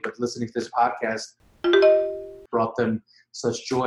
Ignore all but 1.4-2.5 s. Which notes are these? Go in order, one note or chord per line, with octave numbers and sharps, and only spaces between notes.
F4
G4
D#5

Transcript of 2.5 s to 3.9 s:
brought them such joy